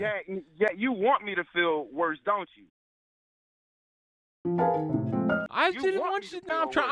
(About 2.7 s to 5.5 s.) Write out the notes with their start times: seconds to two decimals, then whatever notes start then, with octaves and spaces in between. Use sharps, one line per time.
4.45 F3
4.58 G#4 A#4 B4 F5 A5
4.74 D#3
4.89 A2 C3
5.12 F3 G#3 A3 C4
5.29 D#5 F6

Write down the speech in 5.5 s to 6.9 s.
I you didn't want want you. to No, I'm trying.